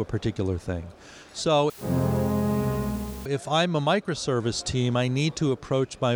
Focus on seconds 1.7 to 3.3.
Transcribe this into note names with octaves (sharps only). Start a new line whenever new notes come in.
F2 C3 G#3
C2 B2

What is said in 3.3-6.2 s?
if I'm a microservice team, I need to approach my